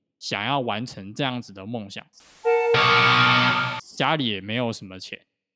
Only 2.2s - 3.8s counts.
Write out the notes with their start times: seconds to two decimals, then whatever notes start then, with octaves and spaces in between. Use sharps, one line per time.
2.45 A#4 F#5 A5
2.75 B2 C#5 A5 D6 D#6 F6